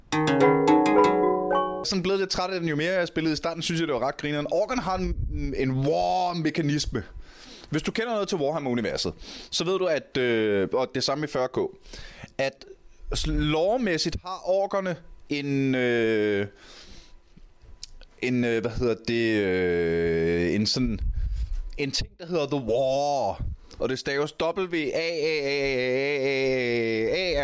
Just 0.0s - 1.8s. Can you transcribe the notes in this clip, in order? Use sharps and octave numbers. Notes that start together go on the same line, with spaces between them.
D#3 D#4
C#3
D#3 G#4 B4 F#5 B5
F#3 D#4
G#3
G#4 B4 F#5 B5
F#3
F#4
C#5 G#5 C#6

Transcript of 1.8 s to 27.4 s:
sådan blevet lidt træt af den, jo mere jeg spillede i starten, synes jeg, det var ret grineren. Orkerne har en, en war-mekanisme. Hvis du kender noget til Warhammer-universet, så ved du, at, øh, og det samme i 40K, at lovmæssigt har orkerne en... Øh, en, øh, hvad hedder det, øh, en sådan, en ting, der hedder The War. Og det staves w a a